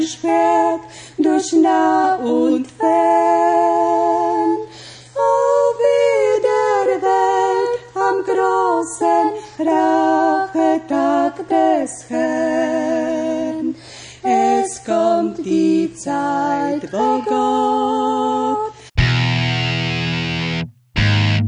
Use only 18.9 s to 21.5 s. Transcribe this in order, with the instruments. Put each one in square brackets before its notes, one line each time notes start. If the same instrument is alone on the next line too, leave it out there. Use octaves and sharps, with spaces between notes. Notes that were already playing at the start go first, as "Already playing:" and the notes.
[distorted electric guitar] E2 [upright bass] B2
[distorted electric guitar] D#2 [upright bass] G#2 G#3